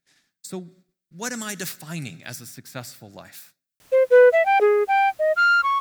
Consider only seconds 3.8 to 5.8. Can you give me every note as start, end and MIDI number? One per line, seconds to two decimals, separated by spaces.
3.92 4.03 72
4.11 4.29 71
4.33 4.45 76
4.46 4.59 79
4.61 4.83 68
4.88 5.09 79
5.19 5.32 75
5.36 5.61 89
5.63 5.78 85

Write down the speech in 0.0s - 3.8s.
So, what am I defining as a successful life?